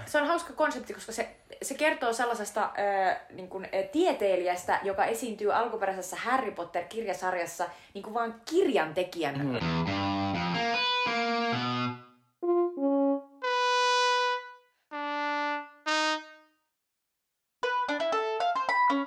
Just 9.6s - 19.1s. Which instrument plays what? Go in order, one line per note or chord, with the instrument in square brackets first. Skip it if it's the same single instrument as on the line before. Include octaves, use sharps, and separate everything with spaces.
[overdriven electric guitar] E2
G2
F2
A#3
B4
A#3
B2
[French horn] F4
C#4
[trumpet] B4
D4
D#4
[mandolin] B4
D4
E4
A4
F5
C5
B5
C#4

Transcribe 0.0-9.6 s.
se on hauska konsepti, koska se, se kertoo sellaisesta äh, niin kuin, äh, tieteilijästä, joka esiintyy alkuperäisessä Harry Potter-kirjasarjassa niin kuin vaan kirjantekijän mm.